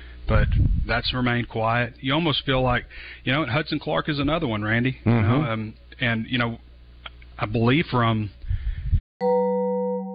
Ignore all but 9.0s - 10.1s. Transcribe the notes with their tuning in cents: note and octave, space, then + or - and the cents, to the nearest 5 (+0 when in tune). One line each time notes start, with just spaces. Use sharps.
G3 -45 B4 +0 A#5 +0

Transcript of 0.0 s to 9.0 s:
but that's remained quiet. You almost feel like, you know, Hudson Clark is another one, Randy. Mm-hmm. You know, um, and you know, I believe from